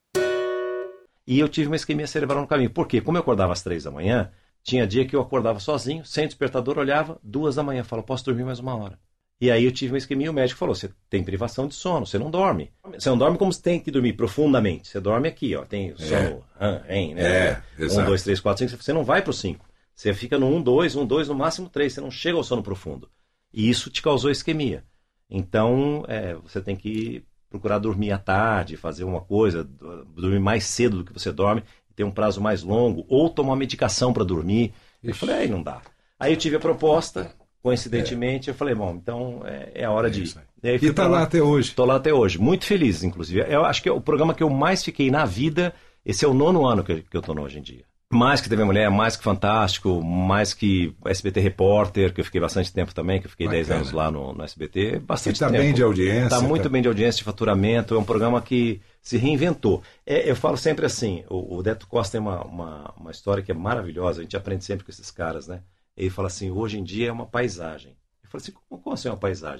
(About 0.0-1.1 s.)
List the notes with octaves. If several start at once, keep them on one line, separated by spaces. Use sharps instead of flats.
F#4 B4 D5 D#5